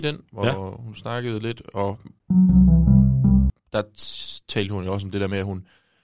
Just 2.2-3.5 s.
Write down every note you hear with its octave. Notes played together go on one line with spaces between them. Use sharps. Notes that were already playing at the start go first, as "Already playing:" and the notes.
F#3
C2 F#3
E3
C3 G3
C2 G3